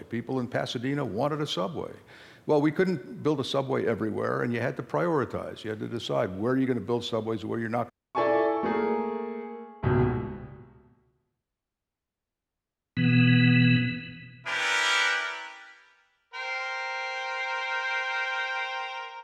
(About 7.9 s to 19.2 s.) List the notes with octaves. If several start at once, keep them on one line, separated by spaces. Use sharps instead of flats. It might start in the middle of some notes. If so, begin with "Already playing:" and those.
E4 A4 D5 G#5 A5 C#6
A3 A#3 G#4
D#1 C#2 B2
B2 E3 B3
C#4 D4 E4 G4 A#4 B4
A#4 C5 G5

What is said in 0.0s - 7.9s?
People in Pasadena wanted a subway. Well, we couldn't build a subway everywhere, and you had to prioritize. You had to decide where you're you going to build subways and where you're not